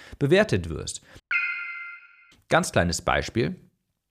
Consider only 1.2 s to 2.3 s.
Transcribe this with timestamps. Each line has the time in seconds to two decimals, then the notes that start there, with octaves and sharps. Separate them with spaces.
1.31 F6 C7 D#7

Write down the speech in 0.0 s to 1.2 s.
bewertet wirst.